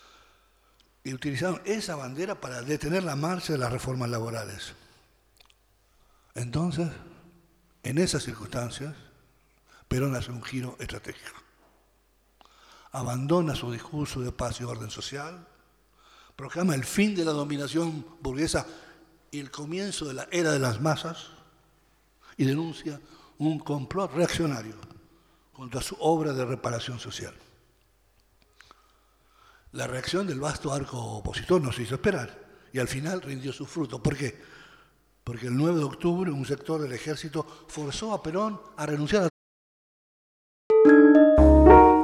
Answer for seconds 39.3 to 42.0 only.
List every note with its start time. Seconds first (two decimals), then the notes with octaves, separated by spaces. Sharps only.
40.70 A4
40.85 D4 D#4 G#6
41.15 D#5
41.38 C#2 D#4
41.66 F#4 A#4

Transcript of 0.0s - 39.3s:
y utilizaron esa bandera para detener la marcha de las reformas laborales. Entonces, en esas circunstancias, Perón hace un giro estratégico. Abandona su discurso de paz y orden social, proclama el fin de la dominación burguesa y el comienzo de la era de las masas y denuncia un complot reaccionario contra su obra de reparación social. La reacción del vasto arco opositor no se hizo esperar y al final rindió su fruto. ¿Por qué? Porque el 9 de octubre un sector del ejército forzó a Perón a renunciar a